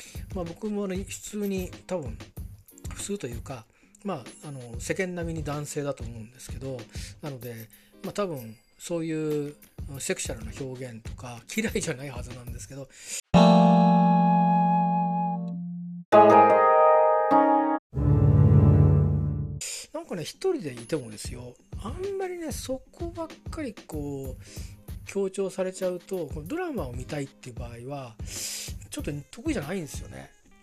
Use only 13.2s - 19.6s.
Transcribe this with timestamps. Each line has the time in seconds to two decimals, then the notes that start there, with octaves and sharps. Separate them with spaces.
13.34 F3 G3 A3 A#3 G#5
16.12 A2 G#3 D#5 G#5
16.30 G#4 A#4 C5 G5
16.50 D#5
17.31 C#4 D#4
17.97 C#2 F#2 A2 D3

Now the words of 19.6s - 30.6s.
なんかね一人でいてもですよあんまりねそこばっかりこう強調されちゃうとドラマを見たいっていう場合はちょっと得意じゃないんですよね。